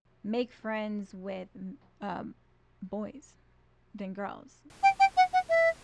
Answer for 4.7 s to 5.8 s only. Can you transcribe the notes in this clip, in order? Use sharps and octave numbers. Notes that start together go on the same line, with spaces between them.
G5
G5
F#5
F#5
E5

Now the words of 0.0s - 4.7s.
make friends with um, boys than girls.